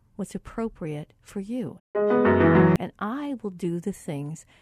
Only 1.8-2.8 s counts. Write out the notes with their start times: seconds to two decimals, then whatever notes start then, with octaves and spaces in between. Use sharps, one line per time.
1.95 G#3
2.10 B3
2.25 F#2
2.40 E3
2.55 F#3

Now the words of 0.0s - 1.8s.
what's appropriate for you.